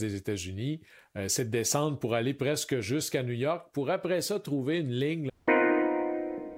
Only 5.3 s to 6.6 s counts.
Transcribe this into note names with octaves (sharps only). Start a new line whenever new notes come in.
B3 C4 D#4 F4 A#4 B4